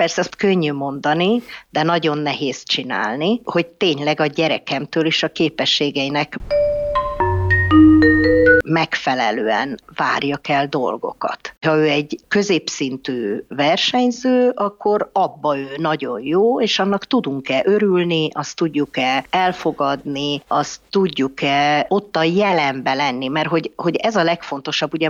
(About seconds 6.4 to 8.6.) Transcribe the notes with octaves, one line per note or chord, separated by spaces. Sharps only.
D5
C6
F#2
A#6
D#4
A#4
B4
F#6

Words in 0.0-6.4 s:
Persze ezt könnyű mondani, de nagyon nehéz csinálni, hogy tényleg a gyerekemtől is a képességeinek